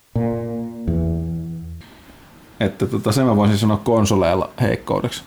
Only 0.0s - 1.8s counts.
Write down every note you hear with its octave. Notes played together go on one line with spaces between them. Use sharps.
A#2
E2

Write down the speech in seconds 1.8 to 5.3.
Että tota, sen mä voisin sanoa konsoleilla heikkoudeksi.